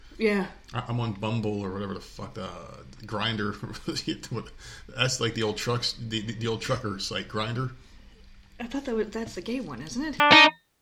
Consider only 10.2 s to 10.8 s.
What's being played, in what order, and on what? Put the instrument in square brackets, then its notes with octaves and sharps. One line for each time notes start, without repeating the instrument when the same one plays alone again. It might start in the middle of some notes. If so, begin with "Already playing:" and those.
Already playing: [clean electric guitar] D4
[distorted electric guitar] D#4